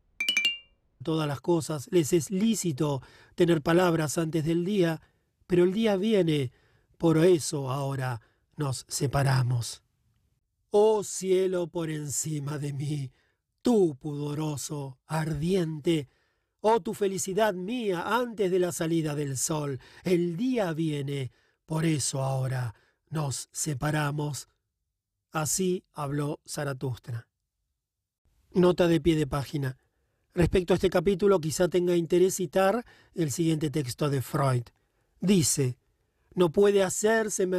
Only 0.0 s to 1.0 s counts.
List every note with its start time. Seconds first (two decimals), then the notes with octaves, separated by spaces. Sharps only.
0.20 D7
0.29 F#7
0.37 D7
0.45 F7